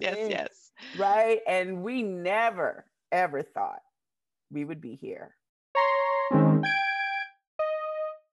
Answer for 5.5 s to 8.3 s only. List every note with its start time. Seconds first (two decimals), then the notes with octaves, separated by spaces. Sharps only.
5.75 C#5 A#5 C6
6.31 D#3 G#3 C4 C#4
6.63 G5 G#6 D7
7.59 D#5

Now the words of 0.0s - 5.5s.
yes, yes, yes. Right. And we never, ever thought we would be here.